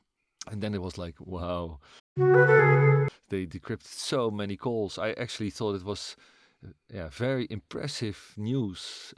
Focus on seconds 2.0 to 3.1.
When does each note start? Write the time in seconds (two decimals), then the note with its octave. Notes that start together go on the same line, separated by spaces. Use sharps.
2.17 C#3 F#4
2.34 B4
2.47 A4
2.59 C#3 G#4
2.80 A4